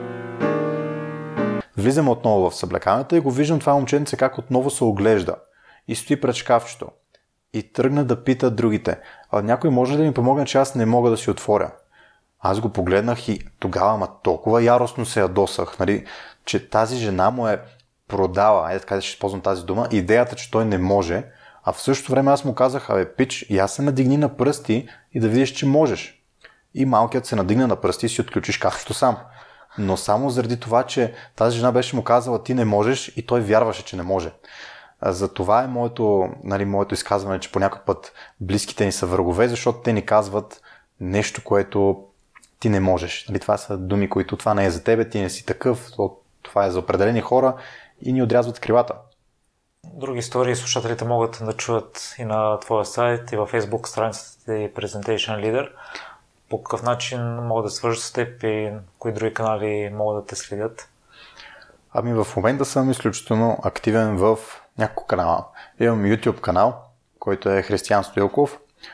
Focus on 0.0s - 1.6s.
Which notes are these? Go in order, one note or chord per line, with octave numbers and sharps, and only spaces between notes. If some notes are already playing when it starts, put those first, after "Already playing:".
Already playing: A#2 F#3 B3 F4
D#3 A#3 D4 G#4
A#2 G#3 D4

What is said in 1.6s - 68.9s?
Влизаме отново в съблекалната и го виждам това момченце как отново се оглежда. И стои пред шкафчето. И тръгна да пита другите. А някой може да ми помогне, че аз не мога да си отворя. Аз го погледнах и тогава ма толкова яростно се ядосах, нали, че тази жена му е продала, е така ще използвам тази дума, идеята, че той не може, а в същото време аз му казах, абе, пич, аз се надигни на пръсти и да видиш, че можеш. И малкият се надигна на пръсти и си отключиш както сам. Но само заради това, че тази жена беше му казала, ти не можеш и той вярваше, че не може. За това е моето, нали, моето изказване, че по някой път близките ни са врагове, защото те ни казват нещо, което ти не можеш. Нали, това са думи, които това не е за тебе, ти не си такъв, това е за определени хора и ни отрязват крилата. Други истории слушателите могат да чуят и на твоя сайт, и във Facebook страницата ти Presentation Leader. По какъв начин могат да свържат с теб и кои други канали могат да те следят? Ами в момента съм изключително активен в няколко канала. Имам YouTube канал, който е Християн Стоилков,